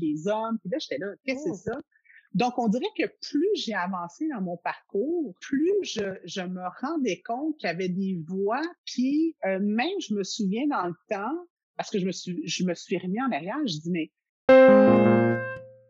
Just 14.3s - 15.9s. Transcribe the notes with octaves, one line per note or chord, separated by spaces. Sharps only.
C4 C5
G#3
A#2
A#2